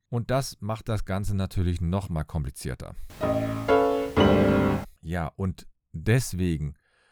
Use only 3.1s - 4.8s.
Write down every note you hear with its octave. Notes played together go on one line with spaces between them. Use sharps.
A1 D#5
C#4 A4 B4 C#5 F5
G#1 D2 D3 G3 C4 F#7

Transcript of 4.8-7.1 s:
Ja, und deswegen,